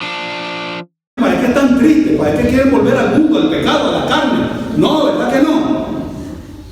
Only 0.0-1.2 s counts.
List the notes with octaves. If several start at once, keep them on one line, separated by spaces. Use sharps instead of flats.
F3 D4